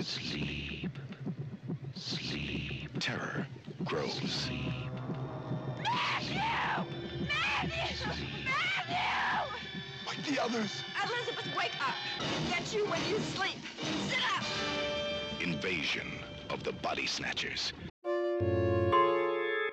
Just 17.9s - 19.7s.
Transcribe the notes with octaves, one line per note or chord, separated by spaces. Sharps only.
F4 D5
F#2 A2 C#5
G#4 A4 C6